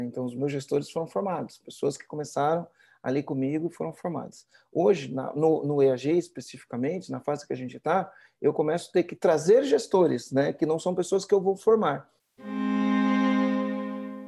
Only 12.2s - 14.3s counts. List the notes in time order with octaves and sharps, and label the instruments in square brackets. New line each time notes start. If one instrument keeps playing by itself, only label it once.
[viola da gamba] G#3 C4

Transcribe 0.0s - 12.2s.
Então os meus gestores foram formados, pessoas que começaram ali comigo foram formadas. Hoje, na, no, no EAG especificamente, na fase que a gente está, eu começo a ter que trazer gestores, né? Que não são pessoas que eu vou formar.